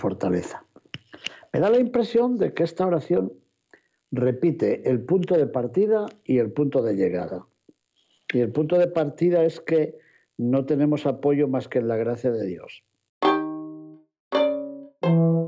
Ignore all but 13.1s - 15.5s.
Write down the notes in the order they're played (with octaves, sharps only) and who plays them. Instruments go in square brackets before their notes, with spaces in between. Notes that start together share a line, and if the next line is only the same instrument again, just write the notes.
[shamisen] D#3 G4
C#3 D5
[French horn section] E3 [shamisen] C5